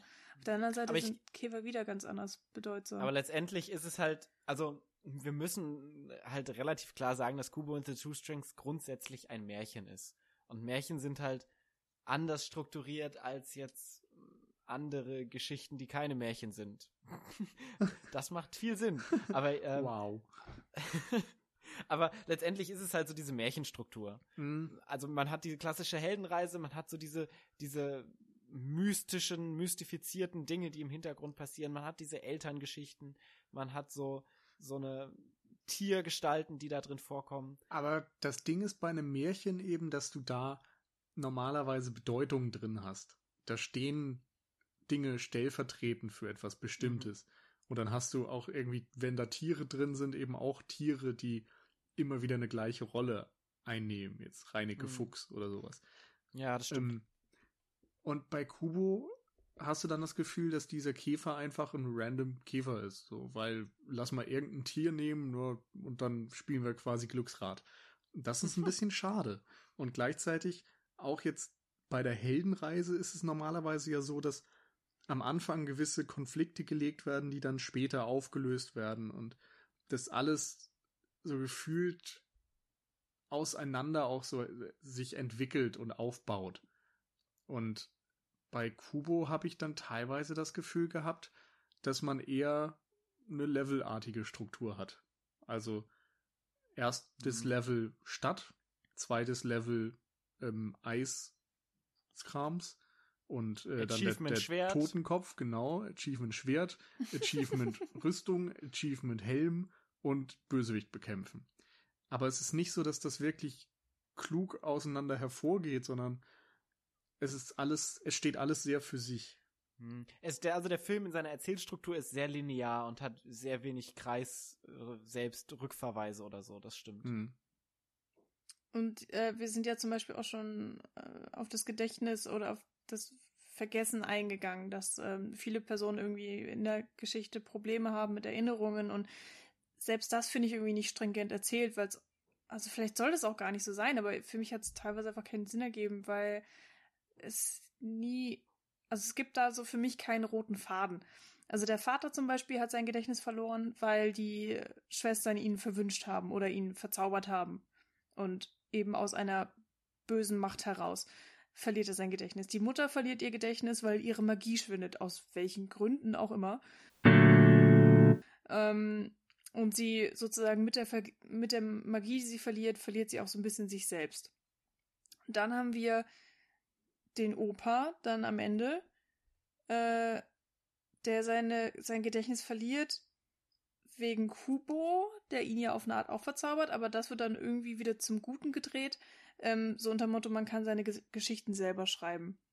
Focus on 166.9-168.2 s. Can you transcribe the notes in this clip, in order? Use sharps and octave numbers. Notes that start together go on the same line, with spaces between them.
A#2 D3 F#3 A3